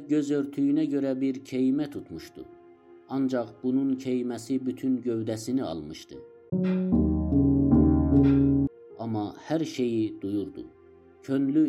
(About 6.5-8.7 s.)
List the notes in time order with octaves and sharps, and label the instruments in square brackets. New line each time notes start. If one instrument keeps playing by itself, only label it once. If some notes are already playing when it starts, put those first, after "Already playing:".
[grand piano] F#3
D#2
C#3
D#2
C#3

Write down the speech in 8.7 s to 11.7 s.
Amma hər şeyi duyurdu. Könlü